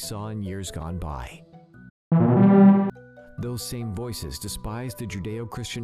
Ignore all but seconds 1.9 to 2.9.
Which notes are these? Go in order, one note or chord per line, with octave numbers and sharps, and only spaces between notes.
E3
A#2
B2
G3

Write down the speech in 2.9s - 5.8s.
Those same voices despise the Judeo Christian